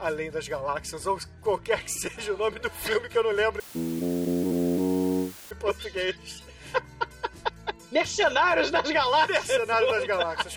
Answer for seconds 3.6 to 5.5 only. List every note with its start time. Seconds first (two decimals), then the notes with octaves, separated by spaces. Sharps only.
3.75 E2
4.00 F2
4.26 F2
4.44 F#2
4.51 F2
4.78 F#2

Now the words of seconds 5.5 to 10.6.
em português. Mercenários das Galáxias. Mercenário das Galáxias.